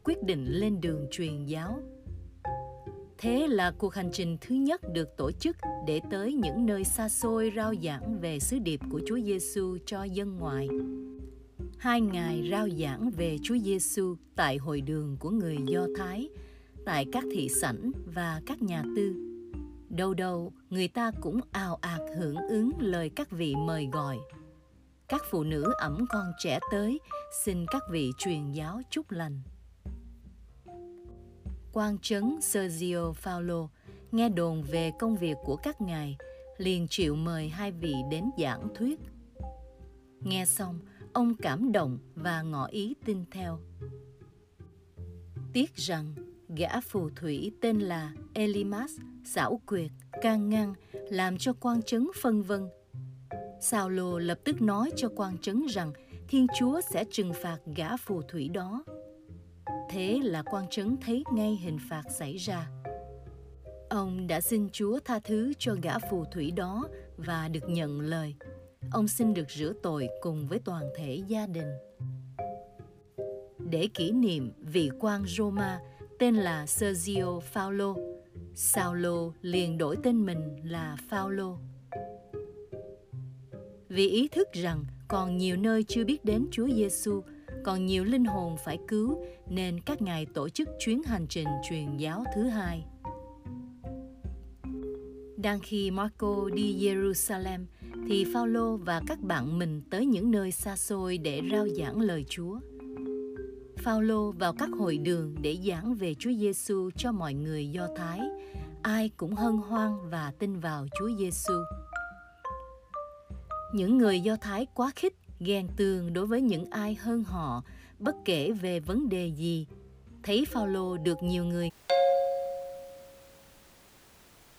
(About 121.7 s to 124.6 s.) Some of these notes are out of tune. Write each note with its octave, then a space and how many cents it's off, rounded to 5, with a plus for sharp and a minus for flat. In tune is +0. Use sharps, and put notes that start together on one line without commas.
C#5 -25 F5 +25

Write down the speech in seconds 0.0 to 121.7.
quyết định lên đường truyền giáo. Thế là cuộc hành trình thứ nhất được tổ chức để tới những nơi xa xôi rao giảng về sứ điệp của Chúa Giêsu cho dân ngoại. Hai ngày rao giảng về Chúa Giêsu tại hội đường của người Do Thái, tại các thị sảnh và các nhà tư. Đâu đâu, người ta cũng ào ạt hưởng ứng lời các vị mời gọi. các phụ nữ ẩm con trẻ tới xin các vị truyền giáo chúc lành quan trấn Sergio Paulo nghe đồn về công việc của các ngài liền chịu mời hai vị đến giảng thuyết nghe xong ông cảm động và ngỏ ý tin theo tiếc rằng gã phù thủy tên là Elimas, xảo quyệt, can ngăn làm cho quan trấn phân vân Sao Lô lập tức nói cho quan trấn rằng Thiên Chúa sẽ trừng phạt gã phù thủy đó. Thế là quan trấn thấy ngay hình phạt xảy ra. Ông đã xin Chúa tha thứ cho gã phù thủy đó và được nhận lời. Ông xin được rửa tội cùng với toàn thể gia đình. Để kỷ niệm vị quan Roma tên là Sergio Paulo, Saulo liền đổi tên mình là Paulo vì ý thức rằng còn nhiều nơi chưa biết đến Chúa Giêsu, còn nhiều linh hồn phải cứu nên các ngài tổ chức chuyến hành trình truyền giáo thứ hai. Đang khi Marco đi Jerusalem thì Phaolô và các bạn mình tới những nơi xa xôi để rao giảng lời Chúa. Phaolô vào các hội đường để giảng về Chúa Giêsu cho mọi người Do Thái, ai cũng hân hoan và tin vào Chúa Giêsu. Những người Do Thái quá khích, ghen tường đối với những ai hơn họ, bất kể về vấn đề gì. Thấy Phaolô được nhiều người